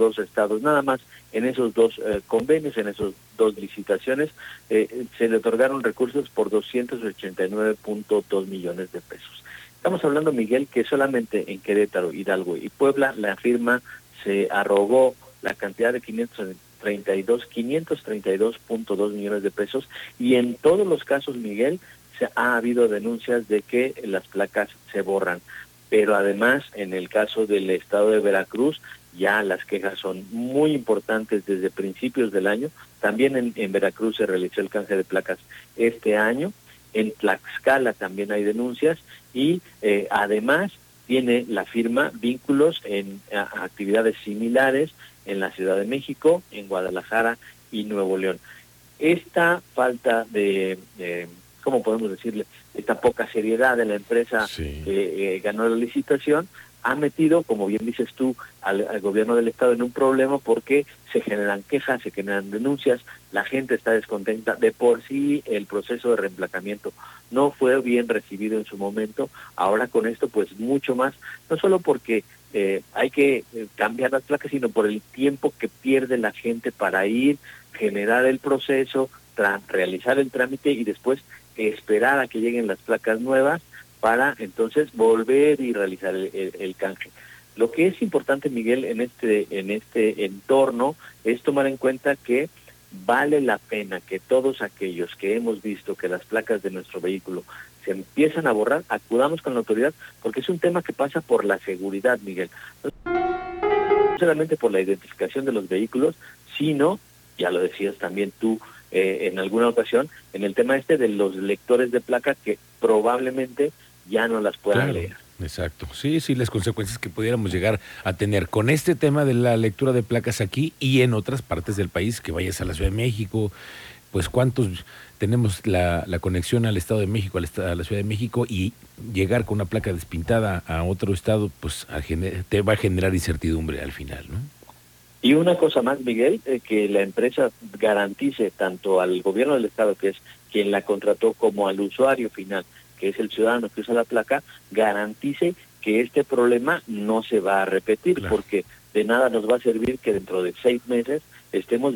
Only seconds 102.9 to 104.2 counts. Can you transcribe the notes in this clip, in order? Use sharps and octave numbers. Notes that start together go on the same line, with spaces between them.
F4
F#4
G#4
G4
G#4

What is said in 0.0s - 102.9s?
dos estados, nada más en esos dos eh, convenios, en esas dos licitaciones, eh, se le otorgaron recursos por 289.2 millones de pesos. Estamos hablando, Miguel, que solamente en Querétaro, Hidalgo y Puebla la firma se arrogó la cantidad de 532, 532.2 millones de pesos y en todos los casos, Miguel, ha habido denuncias de que las placas se borran pero además en el caso del estado de Veracruz ya las quejas son muy importantes desde principios del año. También en, Veracruz se realizó el canje de placas este año. En Tlaxcala también hay denuncias y eh, además tiene la firma vínculos en actividades similares en la Ciudad de México, en Guadalajara y Nuevo León. Esta falta de ¿cómo podemos decirle? Esta poca seriedad de la empresa que eh, ganó la licitación ha metido, como bien dices tú, al, gobierno del Estado en un problema porque se generan quejas, se generan denuncias, la gente está descontenta. De por sí el proceso de reemplacamiento no fue bien recibido en su momento, ahora con esto pues mucho más, no solo porque eh, hay que eh, cambiar las placas, sino por el tiempo que pierde la gente para ir, generar el proceso, realizar el trámite y después esperar a que lleguen las placas nuevas para entonces volver y realizar el, canje. Lo que es importante, Miguel, en este, en este entorno es tomar en cuenta que vale la pena que todos aquellos que hemos visto que las placas de nuestro vehículo se empiezan a borrar, acudamos con la autoridad, porque es un tema que pasa por la seguridad, Miguel, no